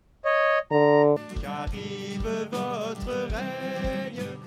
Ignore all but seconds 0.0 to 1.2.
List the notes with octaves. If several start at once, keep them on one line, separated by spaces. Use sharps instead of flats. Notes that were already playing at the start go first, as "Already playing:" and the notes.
C#5 D#5
D3 A#5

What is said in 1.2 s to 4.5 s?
qu'arrive votre règne.